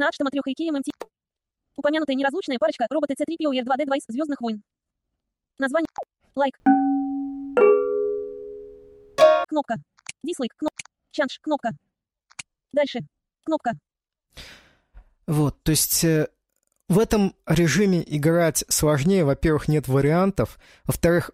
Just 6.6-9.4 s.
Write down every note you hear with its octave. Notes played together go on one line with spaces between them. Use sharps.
C#4
G#4 B4
D#4 F4 C#5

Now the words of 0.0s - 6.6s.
на матрёха Икея ММТ. Упомянутая неразлучная парочка роботы C3PO R2D2 из Звездных войн. Название. Лайк,